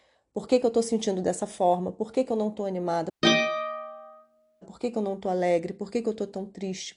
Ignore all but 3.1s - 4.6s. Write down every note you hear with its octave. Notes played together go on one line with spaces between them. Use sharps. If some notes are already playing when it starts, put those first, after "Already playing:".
D#5 G5 D6